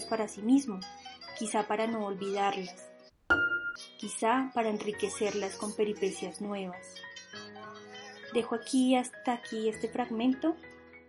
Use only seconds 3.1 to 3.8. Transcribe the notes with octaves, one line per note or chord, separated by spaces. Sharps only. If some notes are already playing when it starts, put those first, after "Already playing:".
F6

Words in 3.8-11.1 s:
quizá para enriquecerlas con peripecias nuevas. Dejo aquí hasta aquí este fragmento